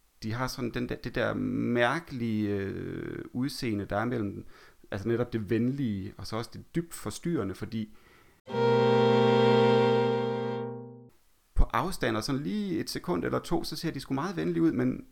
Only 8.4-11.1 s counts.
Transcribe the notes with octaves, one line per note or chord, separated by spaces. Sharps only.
B2 A3 G4 A#4 C5